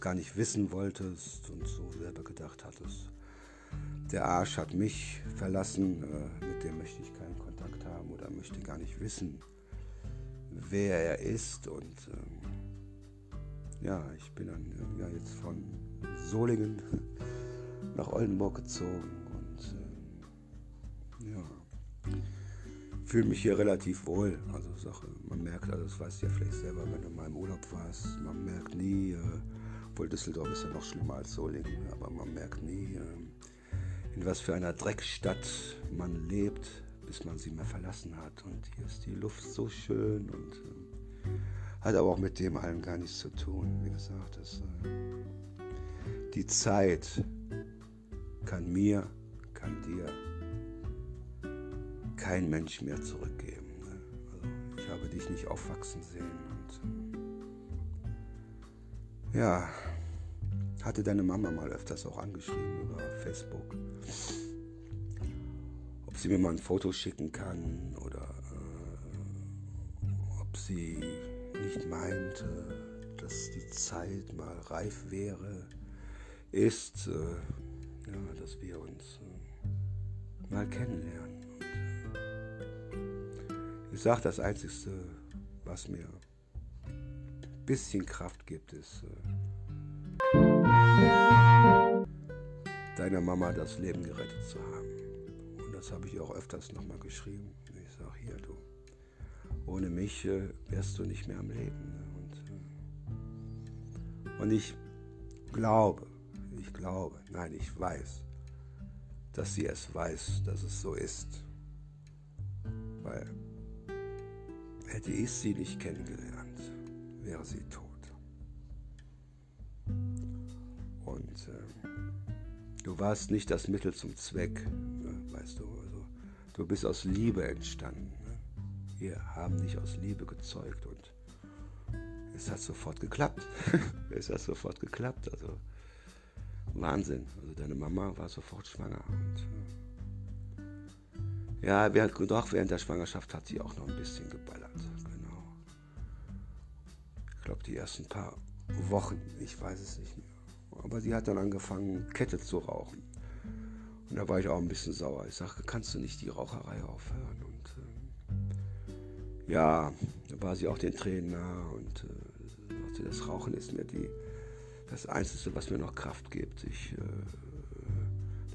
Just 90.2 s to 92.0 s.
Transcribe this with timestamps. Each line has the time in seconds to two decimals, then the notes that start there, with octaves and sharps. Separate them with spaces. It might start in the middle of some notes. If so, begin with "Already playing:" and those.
Already playing: C5
90.34 D3 F3 A3
90.66 A#2 A#4
90.98 G3 A#3
91.30 A#2
91.64 G3 A#3